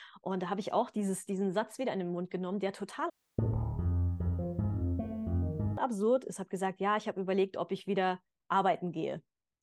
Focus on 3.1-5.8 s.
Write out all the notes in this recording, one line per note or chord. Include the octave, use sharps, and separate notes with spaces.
A2
D1
F2
F2
F3
G#2
F2
A3
F2
D#3
G#2